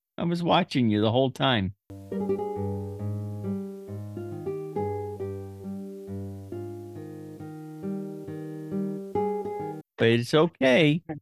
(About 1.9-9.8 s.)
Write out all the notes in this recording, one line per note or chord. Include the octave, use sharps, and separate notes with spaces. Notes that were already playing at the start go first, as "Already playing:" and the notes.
Already playing: G2
G3 A#4
G#4
G4
G#4
G2
G#2
G3
G#2
F4
D#3
G4
G2 G#4
G2 G4
G3
G2
G#2 F4
D#3
D#3
G3
D#3
G3
G3 G#4
G#4
D#3